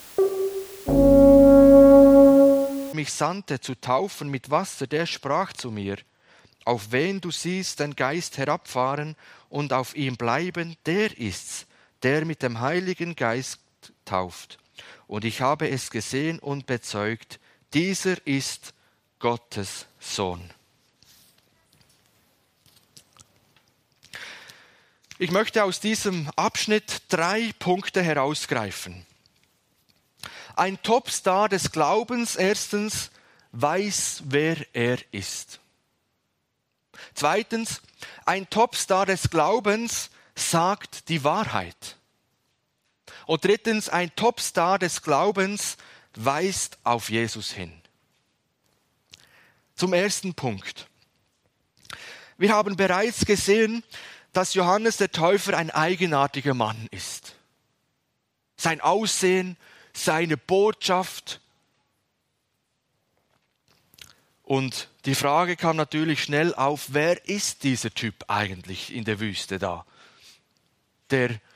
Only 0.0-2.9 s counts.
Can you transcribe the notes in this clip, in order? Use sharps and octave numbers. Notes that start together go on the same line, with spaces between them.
G4
G1 C#4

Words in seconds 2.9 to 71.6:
mich sandte zu taufen mit Wasser, der sprach zu mir, auf wen du siehst den Geist herabfahren und auf ihm bleiben, der ist's, der mit dem Heiligen Geist tauft. Und ich habe es gesehen und bezeugt, dieser ist Gottes Sohn. Ich möchte aus diesem Abschnitt drei Punkte herausgreifen. Ein Topstar des Glaubens erstens weiß, wer er ist. Zweitens, ein Topstar des Glaubens sagt die Wahrheit. Und drittens, ein Topstar des Glaubens weist auf Jesus hin. Zum ersten Punkt. Wir haben bereits gesehen, dass Johannes der Täufer ein eigenartiger Mann ist. Sein Aussehen, seine Botschaft. Und die Frage kam natürlich schnell auf, wer ist dieser Typ eigentlich in der Wüste da, der